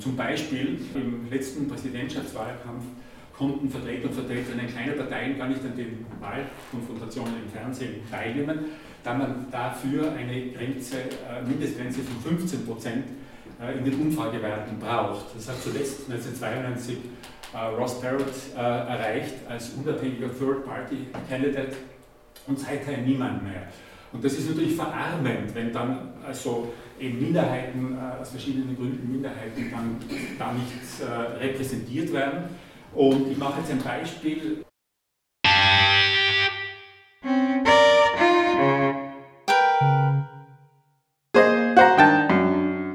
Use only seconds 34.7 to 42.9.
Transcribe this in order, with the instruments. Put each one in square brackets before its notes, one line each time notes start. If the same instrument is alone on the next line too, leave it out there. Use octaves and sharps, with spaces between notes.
[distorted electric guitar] G4 A5
[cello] C4 C#4
A#4 D5
D#4 F4
C#3
[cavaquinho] A#4 B4 G5
[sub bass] C#3
[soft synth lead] A#3 [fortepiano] G#4 C5 D#5
[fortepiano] F#4 C5 A#5 [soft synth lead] G6
[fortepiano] D#3 G5 A5 [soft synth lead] D4
[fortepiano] F#2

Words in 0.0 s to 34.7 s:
Zum Beispiel im letzten Präsidentschaftswahlkampf konnten Vertreter und Vertreterinnen kleiner Parteien gar nicht an den Wahlkonfrontationen im Fernsehen teilnehmen, da man dafür eine Grenze, äh, Mindestgrenze von 15 Prozent äh, in den Umfragewerten braucht. Das hat zuletzt 1992 äh, Ross Barrett erreicht als unabhängiger Third-Party-Candidate und seither niemand mehr. Und das ist natürlich verarmend, wenn dann also eben Minderheiten, aus verschiedenen Gründen Minderheiten dann da nicht repräsentiert werden. Und ich mache jetzt ein Beispiel